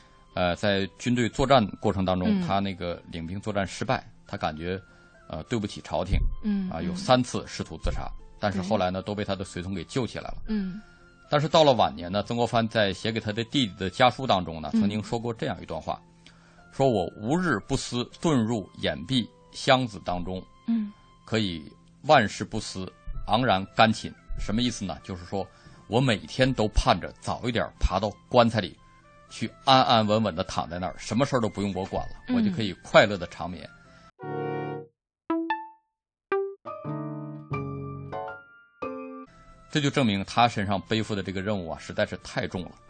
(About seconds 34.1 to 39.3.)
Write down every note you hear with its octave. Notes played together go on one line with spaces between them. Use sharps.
A2 D3 F3 F#4 A#4
E4
A5
G4
D5 D#5 D6 D#6
D3 A3 D#4
F#1 C#3 G#3 G#4 D6 D7
A4 C#5 E5 F#5 A5 C6
F6
C4 A4 C5 D6 D#7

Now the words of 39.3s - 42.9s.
这就证明他身上背负的这个任务啊，实在是太重了。